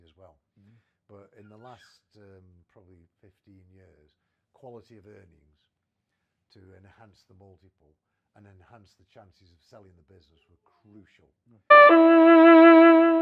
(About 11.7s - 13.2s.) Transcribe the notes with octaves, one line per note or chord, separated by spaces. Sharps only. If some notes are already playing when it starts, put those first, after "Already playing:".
Already playing: D5
E4